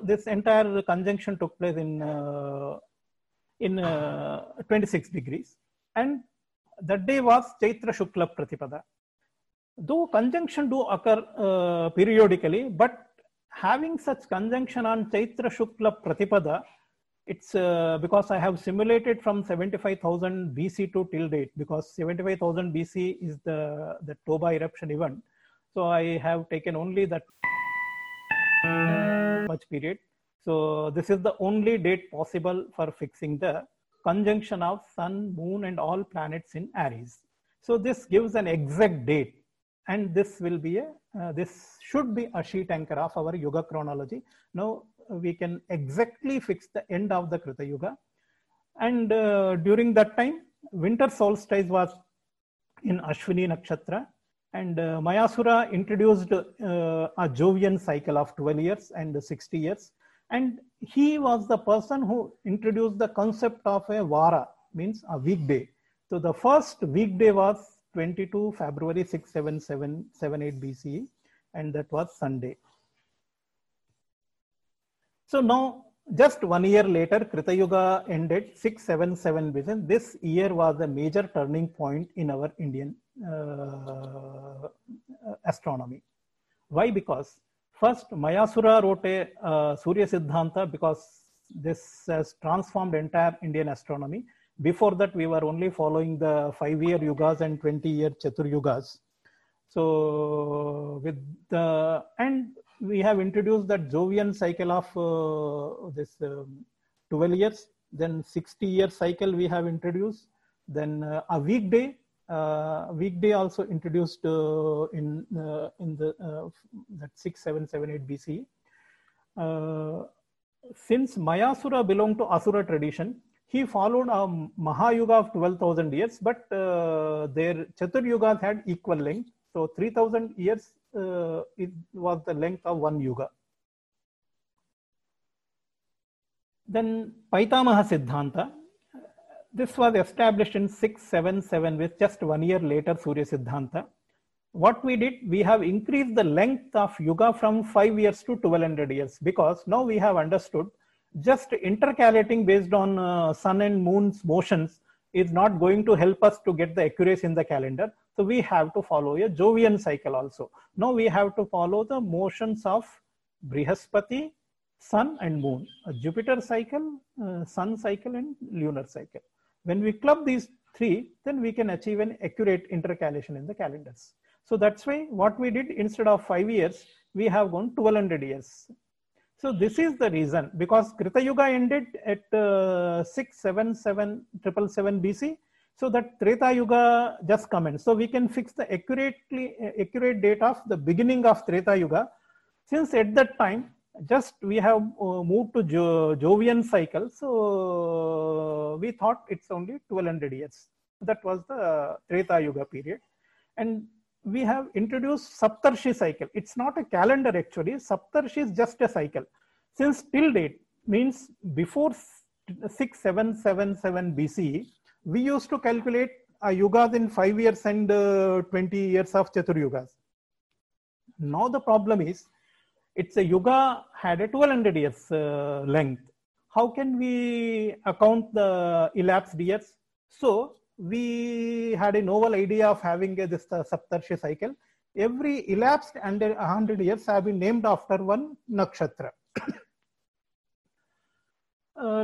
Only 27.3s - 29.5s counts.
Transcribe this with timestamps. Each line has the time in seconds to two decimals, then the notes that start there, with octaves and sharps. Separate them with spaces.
27.44 B5
28.31 A5
28.64 E3
28.88 G#3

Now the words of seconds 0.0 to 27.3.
this entire conjunction took place in in 26 degrees and that day was Chaitra Shukla Pratipada. Though conjunction do occur uh, periodically, but having such conjunction on Chaitra Shukla Pratipada, it's uh, because I have simulated from 75,000 BC to till date because 75,000 BC is the, the Toba eruption event. So I have taken only that